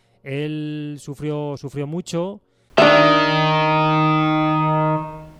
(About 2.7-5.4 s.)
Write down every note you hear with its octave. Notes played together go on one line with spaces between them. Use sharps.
D#3 D4 E5